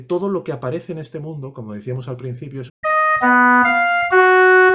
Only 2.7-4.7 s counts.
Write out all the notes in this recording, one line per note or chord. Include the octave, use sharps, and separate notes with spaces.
D#5
B3
F5
F#4